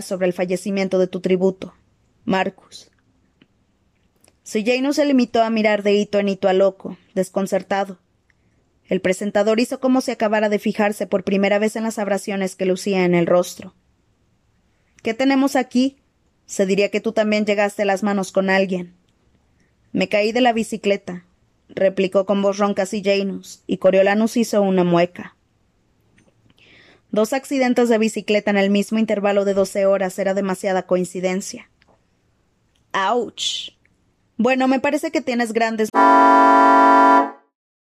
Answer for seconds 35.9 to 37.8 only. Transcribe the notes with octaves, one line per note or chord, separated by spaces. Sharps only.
A#3 C#4 E4 G4 A4